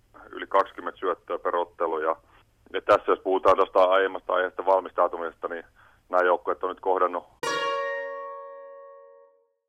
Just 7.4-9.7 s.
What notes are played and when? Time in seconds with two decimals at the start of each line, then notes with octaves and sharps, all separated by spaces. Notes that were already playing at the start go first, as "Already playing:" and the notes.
7.43 A#4 C#5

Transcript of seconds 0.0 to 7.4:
yli 20 syöttöä per ottelu ja, ja tässä jos puhutaan tuosta aiemmasta aiheesta valmistautumisesta, niin nämä joukkueet on nyt kohdannut